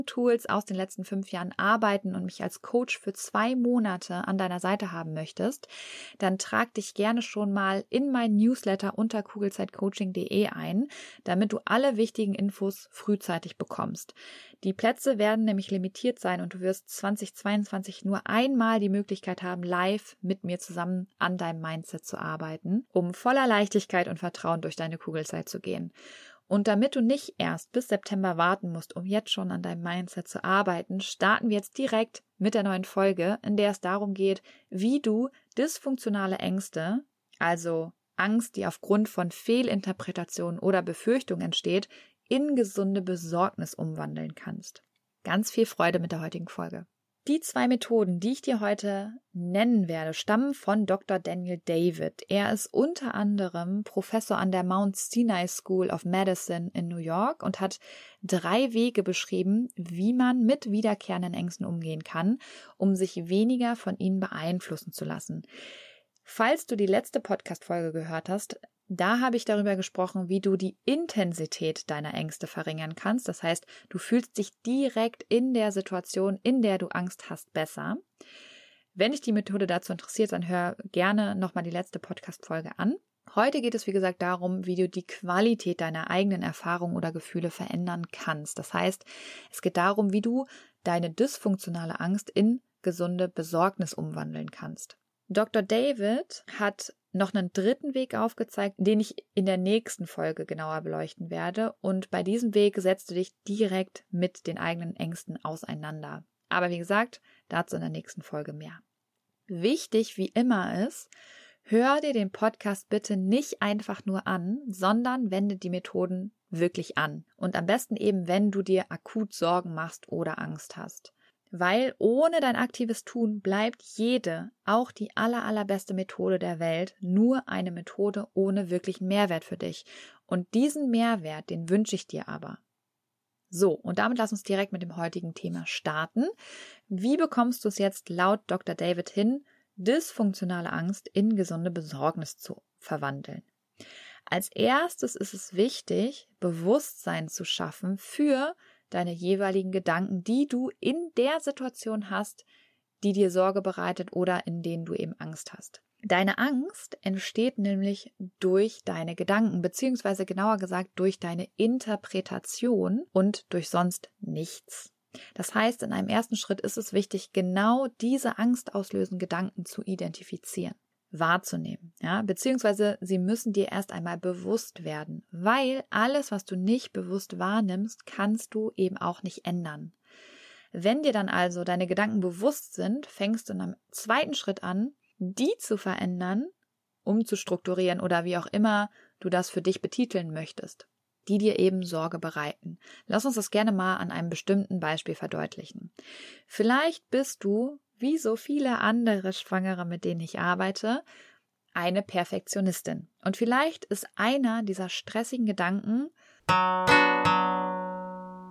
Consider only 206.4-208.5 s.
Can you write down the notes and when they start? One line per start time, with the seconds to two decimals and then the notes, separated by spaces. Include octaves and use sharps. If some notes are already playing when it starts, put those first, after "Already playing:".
206.49 F#3
206.87 B3 D4 F#4
207.25 F#3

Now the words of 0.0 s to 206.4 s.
Tools aus den letzten fünf Jahren arbeiten und mich als Coach für zwei Monate an deiner Seite haben möchtest, dann trag dich gerne schon mal in mein Newsletter unter kugelzeitcoaching.de ein, damit du alle wichtigen Infos frühzeitig bekommst. Die Plätze werden nämlich limitiert sein und du wirst 2022 nur einmal die Möglichkeit haben, live mit mir zusammen an deinem Mindset zu arbeiten, um voller Leichtigkeit und Vertrauen durch deine Kugelzeit zu gehen. Und damit du nicht erst bis September warten musst, um jetzt schon an deinem Mindset zu arbeiten, starten wir jetzt direkt mit der neuen Folge, in der es darum geht, wie du dysfunktionale Ängste, also Angst, die aufgrund von Fehlinterpretationen oder Befürchtungen entsteht, in gesunde Besorgnis umwandeln kannst. Ganz viel Freude mit der heutigen Folge. Die zwei Methoden, die ich dir heute nennen werde, stammen von Dr. Daniel David. Er ist unter anderem Professor an der Mount Sinai School of Medicine in New York und hat drei Wege beschrieben, wie man mit wiederkehrenden Ängsten umgehen kann, um sich weniger von ihnen beeinflussen zu lassen. Falls du die letzte Podcast-Folge gehört hast, da habe ich darüber gesprochen, wie du die Intensität deiner Ängste verringern kannst. Das heißt, du fühlst dich direkt in der Situation, in der du Angst hast, besser. Wenn dich die Methode dazu interessiert, dann hör gerne nochmal die letzte Podcast-Folge an. Heute geht es, wie gesagt, darum, wie du die Qualität deiner eigenen Erfahrungen oder Gefühle verändern kannst. Das heißt, es geht darum, wie du deine dysfunktionale Angst in gesunde Besorgnis umwandeln kannst. Dr. David hat noch einen dritten Weg aufgezeigt, den ich in der nächsten Folge genauer beleuchten werde. Und bei diesem Weg setzt du dich direkt mit den eigenen Ängsten auseinander. Aber wie gesagt, dazu in der nächsten Folge mehr. Wichtig wie immer ist, hör dir den Podcast bitte nicht einfach nur an, sondern wende die Methoden wirklich an. Und am besten eben, wenn du dir akut Sorgen machst oder Angst hast. Weil ohne dein aktives Tun bleibt jede, auch die aller, allerbeste Methode der Welt, nur eine Methode ohne wirklichen Mehrwert für dich. Und diesen Mehrwert, den wünsche ich dir aber. So, und damit lass uns direkt mit dem heutigen Thema starten. Wie bekommst du es jetzt laut Dr. David hin, dysfunktionale Angst in gesunde Besorgnis zu verwandeln? Als erstes ist es wichtig, Bewusstsein zu schaffen für deine jeweiligen Gedanken, die du in der Situation hast, die dir Sorge bereitet oder in denen du eben Angst hast. Deine Angst entsteht nämlich durch deine Gedanken, beziehungsweise genauer gesagt durch deine Interpretation und durch sonst nichts. Das heißt, in einem ersten Schritt ist es wichtig, genau diese angstauslösenden Gedanken zu identifizieren wahrzunehmen, ja, beziehungsweise sie müssen dir erst einmal bewusst werden, weil alles, was du nicht bewusst wahrnimmst, kannst du eben auch nicht ändern. Wenn dir dann also deine Gedanken bewusst sind, fängst du in einem zweiten Schritt an, die zu verändern, umzustrukturieren oder wie auch immer du das für dich betiteln möchtest, die dir eben Sorge bereiten. Lass uns das gerne mal an einem bestimmten Beispiel verdeutlichen. Vielleicht bist du wie so viele andere Schwangere, mit denen ich arbeite, eine Perfektionistin. Und vielleicht ist einer dieser stressigen Gedanken,